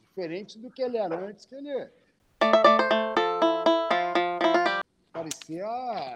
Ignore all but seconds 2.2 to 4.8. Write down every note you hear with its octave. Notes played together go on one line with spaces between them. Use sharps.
A3 D5
E5
A3 D5
C5
A3
F3 A4
E4
E4
F3 F4
F3
F3 E4
F4
G3 G4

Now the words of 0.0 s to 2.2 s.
diferente do que ele era antes, que ele